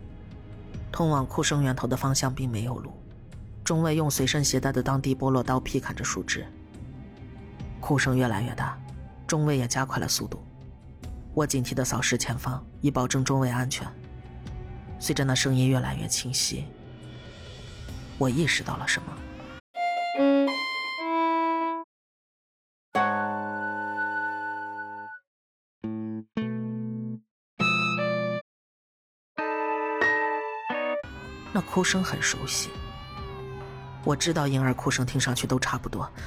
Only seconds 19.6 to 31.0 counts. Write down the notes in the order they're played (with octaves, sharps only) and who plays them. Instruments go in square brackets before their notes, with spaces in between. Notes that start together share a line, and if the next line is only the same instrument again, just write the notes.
[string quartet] F5
C#4
C6
E4
[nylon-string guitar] G#2 D#5 [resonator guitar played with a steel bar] C#5 F#5 [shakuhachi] A5 [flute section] F#6
[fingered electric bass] A2
B2 A3
[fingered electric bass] B2 F3 G#3 [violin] D#6 E6
[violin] D5
[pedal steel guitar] D#4 [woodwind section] A4 D5 B5 [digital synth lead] A5
[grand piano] A#6
[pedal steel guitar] B3 D#4 C#5 [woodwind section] D5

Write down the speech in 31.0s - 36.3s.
那哭声很熟悉。我知道婴儿哭声听上去都差不多，